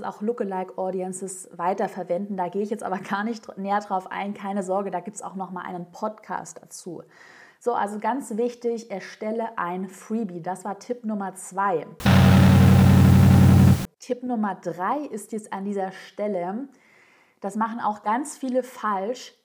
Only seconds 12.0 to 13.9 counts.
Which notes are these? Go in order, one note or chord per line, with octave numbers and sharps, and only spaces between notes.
C2 F#2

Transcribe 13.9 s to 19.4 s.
Tipp Nummer drei ist jetzt an dieser Stelle, das machen auch ganz viele falsch.